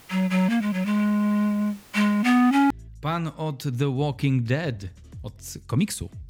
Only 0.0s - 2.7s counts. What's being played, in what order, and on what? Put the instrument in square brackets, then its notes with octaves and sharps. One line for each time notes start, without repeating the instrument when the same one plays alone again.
[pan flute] F#3
F#3
A#3
G#3
F#3
G#3
G#3
B3
C#4